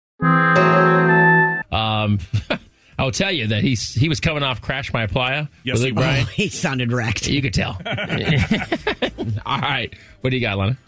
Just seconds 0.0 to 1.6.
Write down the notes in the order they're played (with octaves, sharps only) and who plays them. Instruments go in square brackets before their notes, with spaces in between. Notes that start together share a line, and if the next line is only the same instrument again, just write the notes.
[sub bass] E3 [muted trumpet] C4 [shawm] G#4
[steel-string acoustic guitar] F#3 A3
[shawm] A5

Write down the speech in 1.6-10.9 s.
Um, I'll tell you that he's he was coming off "Crash My Playa." Yes, he Luke was. Oh, he sounded wrecked. You could tell. All right, what do you got, Lana?